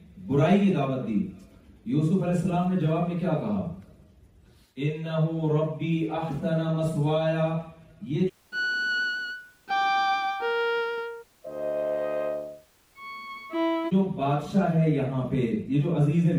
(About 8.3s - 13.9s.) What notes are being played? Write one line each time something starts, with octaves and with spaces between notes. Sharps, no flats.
F#6
G5 D6
A#4
D2 C5 D#5
C#6
E4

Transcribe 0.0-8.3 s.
برائی کی دعوت دی یوسف علیہ السلام نے جواب میں کیا کہا انہو ربی احسن مسوایا یہ